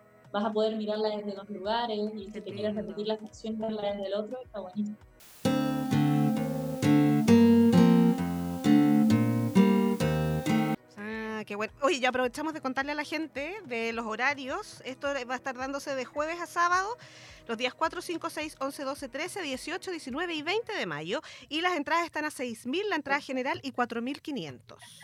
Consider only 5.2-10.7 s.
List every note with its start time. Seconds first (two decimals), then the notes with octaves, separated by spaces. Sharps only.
5.45 D2 C4
5.91 D3 A3
6.37 D#2
6.82 D3 A3
7.28 G2 A#3
7.73 F3 A#3 C4
8.18 F2
8.64 D3 A3
9.10 A#2
9.55 G3 A#3
10.00 D#2 C4
10.46 D#3 A3